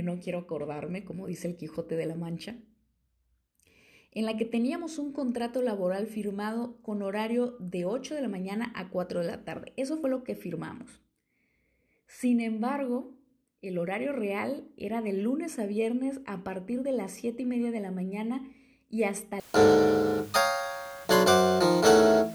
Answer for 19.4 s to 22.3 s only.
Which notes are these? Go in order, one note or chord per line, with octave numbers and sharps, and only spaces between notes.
D#2 G#2 D3
C#5 F5 G5 A#5 D#6
B1 D4 C#5 B5 C6
F#2 C5 F#5 D6
D#3 F3
E2 D#3 A3 C#4 E5 F#5